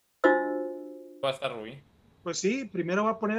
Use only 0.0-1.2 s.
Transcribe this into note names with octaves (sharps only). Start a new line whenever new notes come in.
D4 F4 F#4 C5 D#5 E6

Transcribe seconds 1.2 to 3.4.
va a estar Rubí. Pues sí, primero va a poner